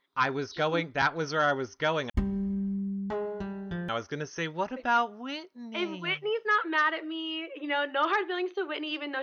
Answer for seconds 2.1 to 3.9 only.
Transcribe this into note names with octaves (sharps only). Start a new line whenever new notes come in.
G3
G#3
G3
F3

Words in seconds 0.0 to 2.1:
I was going. That was where I was going.